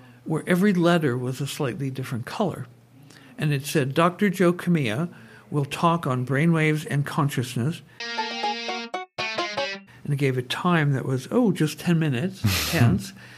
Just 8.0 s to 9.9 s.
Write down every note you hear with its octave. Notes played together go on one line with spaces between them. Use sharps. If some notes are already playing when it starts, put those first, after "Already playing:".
Already playing: A#3
A4 A5
G5
G#4 G#5
F#4 F#5
F#4 F#5
A3 F#4 F#5
G#3 F4 F5
G3 C#4 C#5